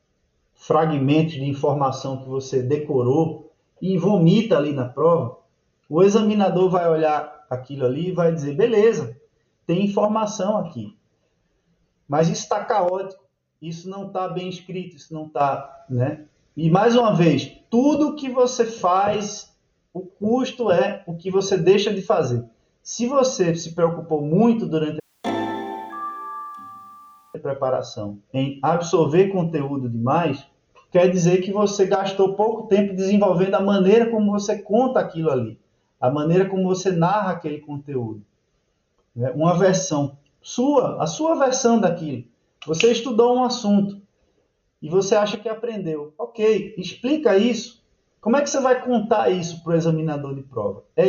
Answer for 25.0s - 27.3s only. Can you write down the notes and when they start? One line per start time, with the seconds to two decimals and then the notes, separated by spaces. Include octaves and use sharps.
25.25 A#3 C4 E4 G4 B4 G5 A5
25.90 D6 G#6